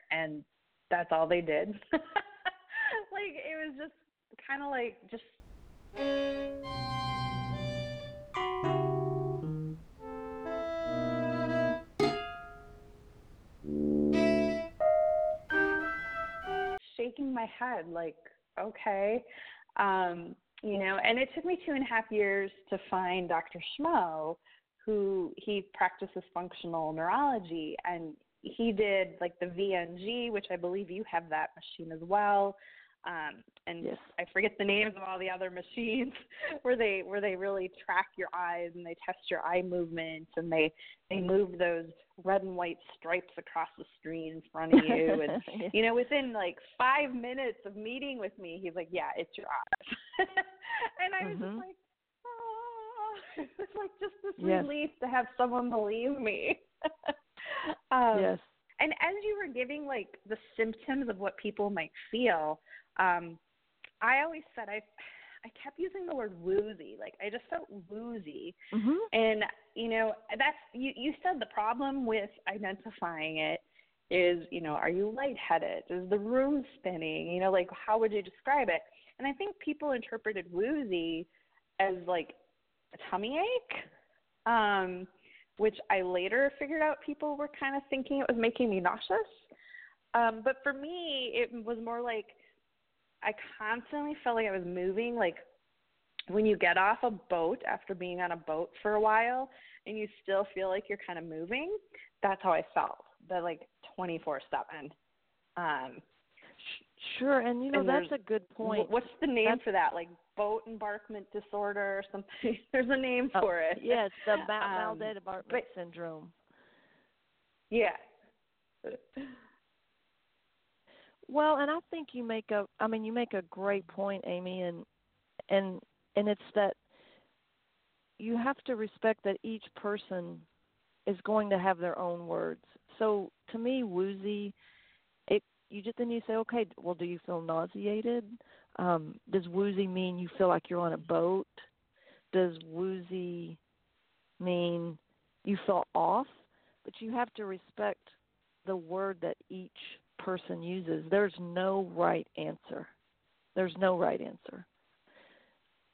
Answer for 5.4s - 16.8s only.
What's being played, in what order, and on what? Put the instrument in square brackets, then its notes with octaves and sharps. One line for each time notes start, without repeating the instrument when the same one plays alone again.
[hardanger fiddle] G#3 C#4
[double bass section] C2 F#2 B2 [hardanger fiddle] G5 C6
[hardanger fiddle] D5
[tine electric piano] F#4 B5 C6 D6
C#3 E4 F#4 G4
D#3
[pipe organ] C4 A4
[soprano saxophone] E4
[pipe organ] B2 A#3 D#4
[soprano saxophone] E4
[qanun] G#4 F5
[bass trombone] D2
[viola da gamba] E4
[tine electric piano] D#5 F5
[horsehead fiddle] D#4 G4 [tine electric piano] G6
[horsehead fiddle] E5
G4 F#5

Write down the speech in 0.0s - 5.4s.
and that's all they did. like it was just kind of like just